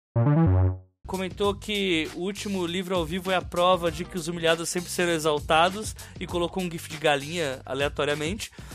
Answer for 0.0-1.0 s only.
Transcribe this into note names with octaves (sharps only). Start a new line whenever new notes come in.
A#2
D3
E3
F#2